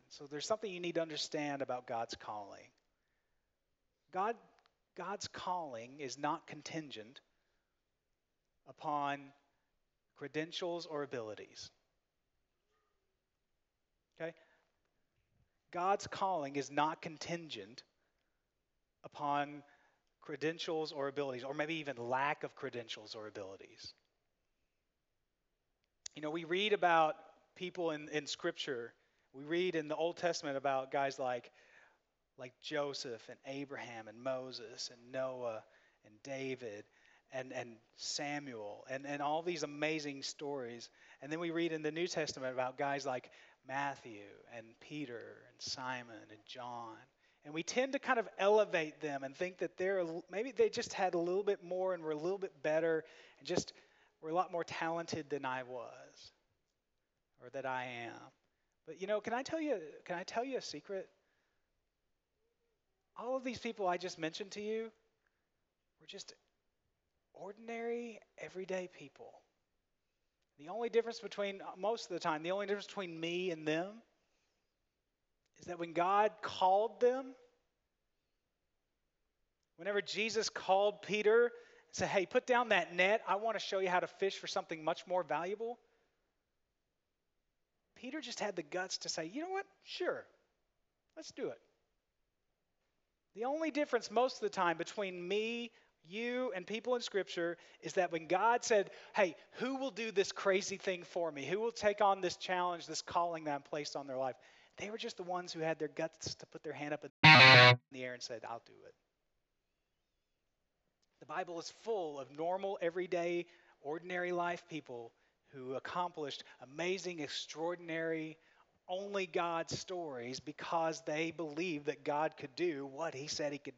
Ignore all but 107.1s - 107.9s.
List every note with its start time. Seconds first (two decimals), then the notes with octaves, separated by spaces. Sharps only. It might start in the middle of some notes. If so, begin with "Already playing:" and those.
107.24 D#3
107.35 B2
107.39 C3
107.54 B2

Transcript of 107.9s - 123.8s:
the air and said, I'll do it. The Bible is full of normal, everyday, ordinary life people who accomplished amazing, extraordinary, only God stories because they believed that God could do what he said he could